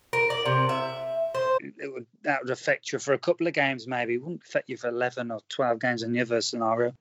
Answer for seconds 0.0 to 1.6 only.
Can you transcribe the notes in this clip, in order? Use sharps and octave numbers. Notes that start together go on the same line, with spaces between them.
A#4
D5
C3
E5
C5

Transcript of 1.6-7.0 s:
it would that would affect you for a couple of games, maybe. It wouldn't affect you for eleven or twelve games in the other scenario.